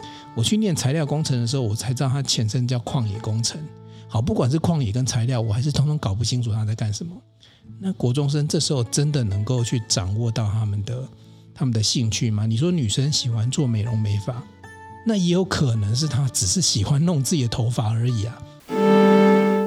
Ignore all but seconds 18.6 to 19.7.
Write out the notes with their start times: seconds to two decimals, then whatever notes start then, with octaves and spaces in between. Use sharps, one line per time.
18.73 G3 A4